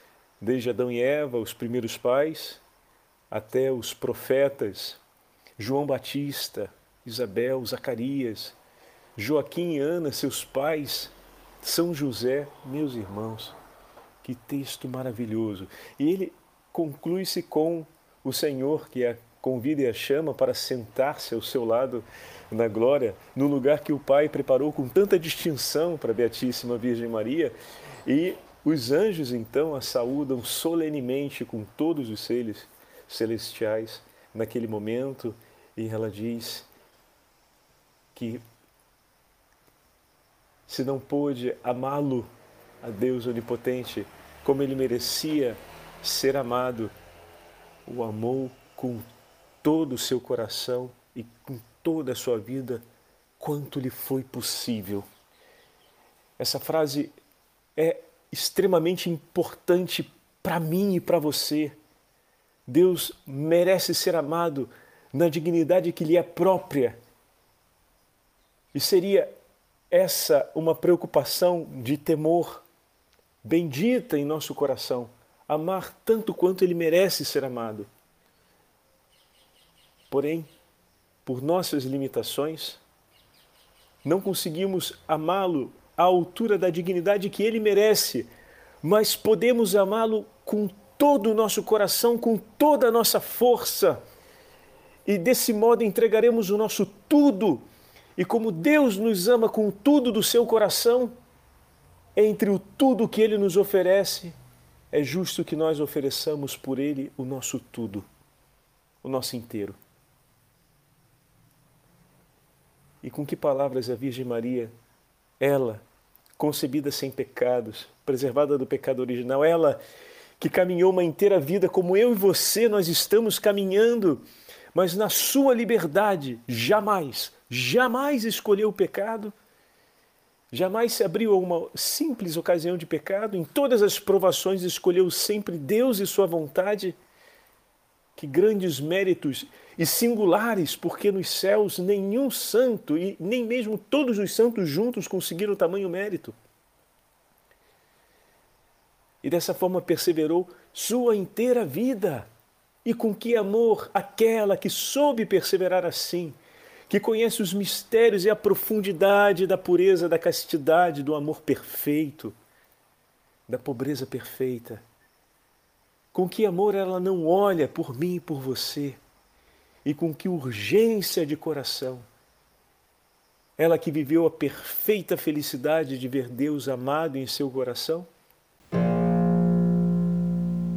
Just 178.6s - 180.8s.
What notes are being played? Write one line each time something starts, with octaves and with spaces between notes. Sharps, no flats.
A#1 F3